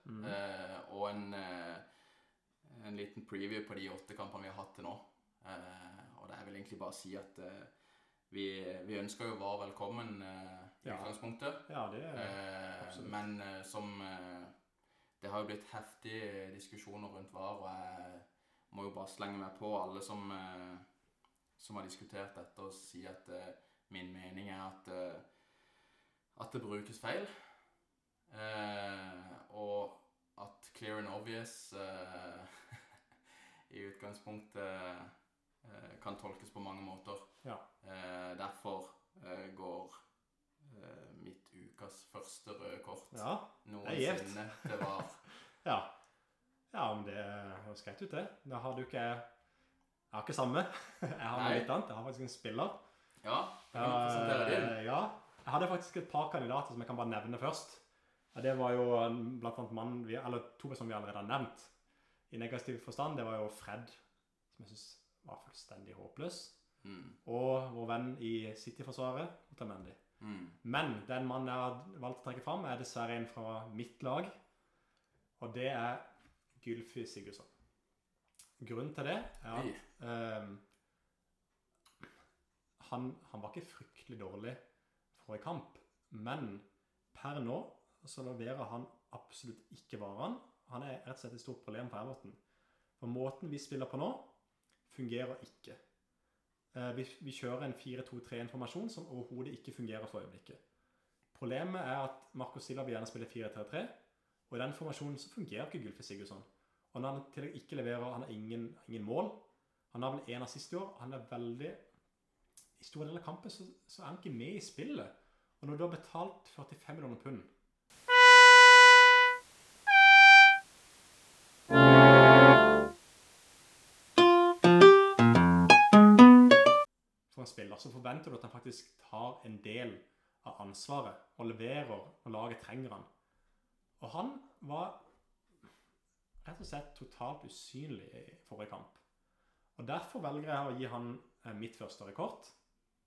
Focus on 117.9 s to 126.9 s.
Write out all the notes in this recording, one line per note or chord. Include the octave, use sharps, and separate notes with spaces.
B4
G5
D2 C3 G3 A3 C#4 F4
F4
F3
G4
A#2
F2
G#5
G#3
B3
C#5
D5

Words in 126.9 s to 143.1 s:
for en spiller, så forventer du at han faktisk tar en del av ansvaret og leverer når laget trenger han. Og han var rett og slett totalt usynlig i forrige kamp. Og derfor velger jeg å gi han eh, mitt første rekord